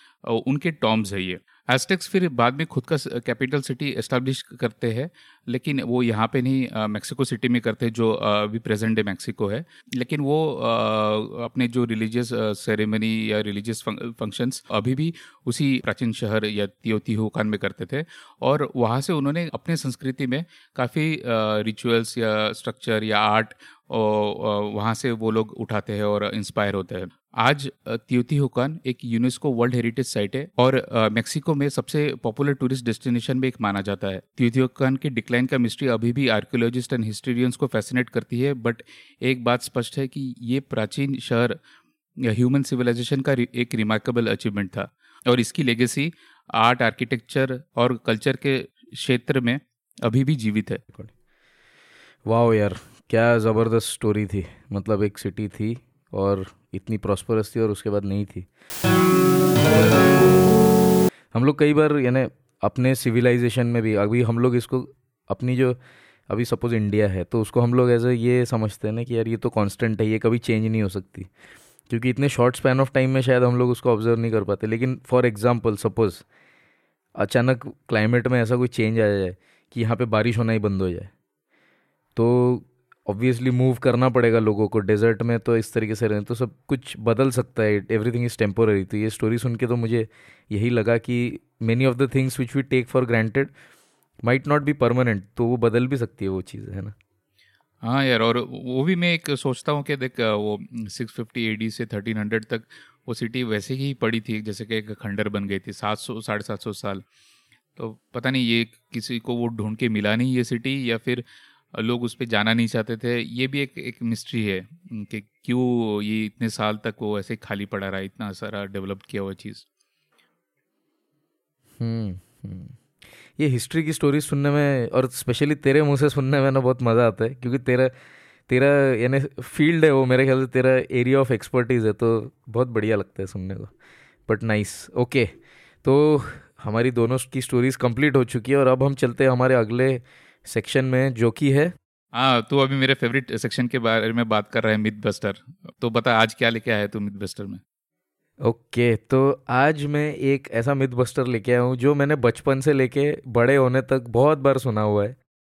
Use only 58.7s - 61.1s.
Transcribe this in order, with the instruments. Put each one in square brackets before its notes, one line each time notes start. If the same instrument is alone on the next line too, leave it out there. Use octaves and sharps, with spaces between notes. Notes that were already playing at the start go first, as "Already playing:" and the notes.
[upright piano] E3 [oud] F#3
[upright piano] C#3
D4
[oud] D3
[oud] D#3 [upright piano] A3
[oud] E3
F3
[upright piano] C#3 [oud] F#3
[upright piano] F#2
A3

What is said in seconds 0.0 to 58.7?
उनके टॉम्स है ये। एस्टेक्स फिर बाद में खुद का कैपिटल सिटी एस्टेब्लिश करते हैं। लेकिन वो यहाँ पे नहीं मैक्सिको सिटी में करते जो अभी प्रेजेंट डे मैक्सिको है। लेकिन वो अपने जो रिलीजियस सेरेमनी या रिलीजियस फ़ंक्शंस अभी भी उसी प्राचीन शहर या तियोतिहुकान में करते थे। और वहाँ से उन्होंने अपने संस्कृति में काफ़ी रिचुअल्स या स्ट्रक्चर या आर्ट वहाँ से वो लोग उठाते हैं और इंस्पायर होते हैं। आज हुकान एक यूनेस्को वर्ल्ड हेरिटेज साइट है और मेक्सिको में सबसे पॉपुलर टूरिस्ट डेस्टिनेशन में एक माना जाता है। हुकान के डिक्लाइन का मिस्ट्री अभी भी आर्कियोलॉजिस्ट एंड हिस्टोरियंस को फैसिनेट करती है बट एक बात स्पष्ट है कि ये प्राचीन शहर ह्यूमन सिविलाइजेशन का एक रिमार्केबल अचीवमेंट था। और इसकी लेगेसी आर्ट आर्किटेक्चर और कल्चर के क्षेत्र में अभी भी जीवित है। वाह यार, क्या ज़बरदस्त स्टोरी थी। मतलब एक सिटी थी और इतनी प्रॉस्परस थी और उसके बाद नहीं थी।